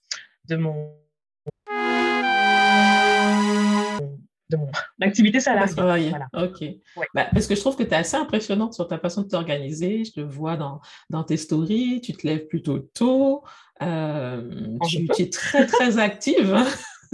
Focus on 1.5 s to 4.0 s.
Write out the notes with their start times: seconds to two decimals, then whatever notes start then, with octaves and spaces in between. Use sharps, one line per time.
1.69 B3 F4 G#4
2.23 G#3 G5 B5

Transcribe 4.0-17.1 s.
de mon activité salariée. Ok. Bah, parce que je trouve que tu es assez impressionnante sur ta façon de t'organiser. Je te vois dans, dans tes stories, tu te lèves plutôt tôt, euh, tu, es très, très active.